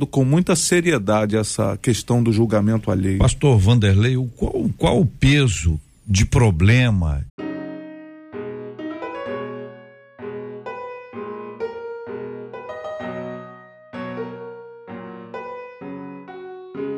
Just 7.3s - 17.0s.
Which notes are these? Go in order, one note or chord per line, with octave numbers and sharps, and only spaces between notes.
C#3 F#3 D#4
B2 G#3
D#4
E4
B4
C#5
B2 G#3 C#5
B2 G#3
B4
A#2 G#3
A#4
B2 G#3
B4
D#5
D#5
B2 F#3 D#5
B2 F#3 C#5
A#4
A#2 F#3
B4
C#3 F#3
F#4
C#3 G#3